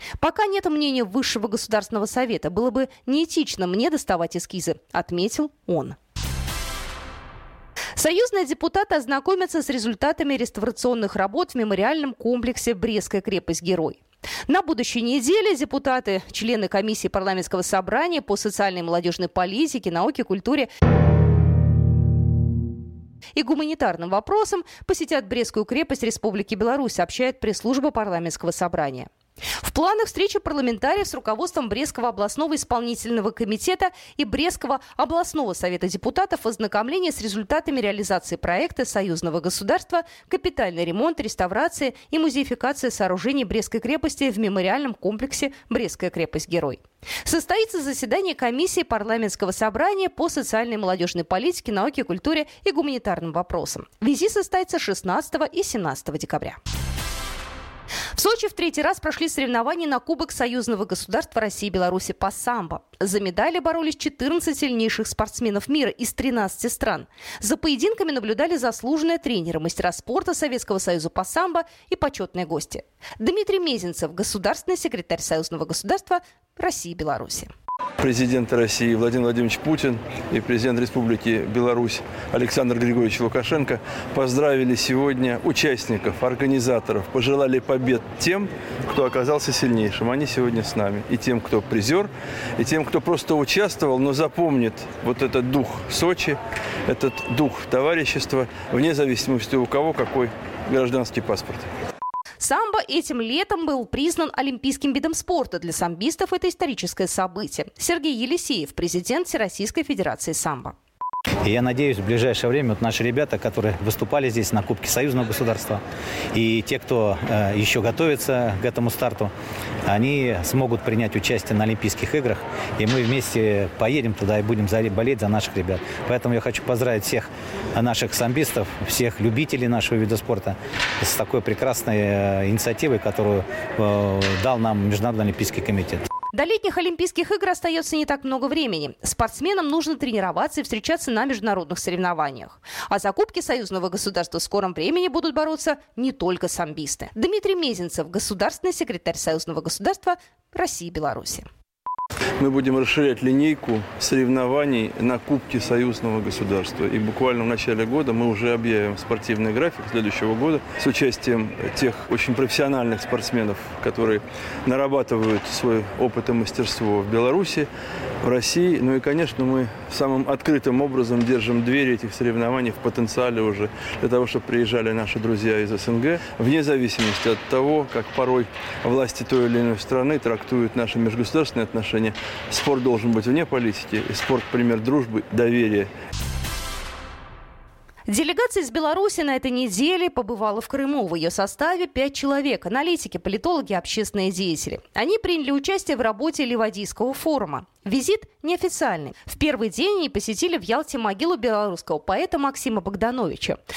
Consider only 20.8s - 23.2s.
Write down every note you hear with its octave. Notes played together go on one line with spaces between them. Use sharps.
E2 A#2 D#3 G3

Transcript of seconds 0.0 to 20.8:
Пока нет мнения Высшего государственного совета, было бы неэтично мне доставать эскизы, отметил он. Союзные депутаты ознакомятся с результатами реставрационных работ в мемориальном комплексе «Брестская крепость-герой». На будущей неделе депутаты, члены комиссии парламентского собрания по социальной и молодежной политике, науке, культуре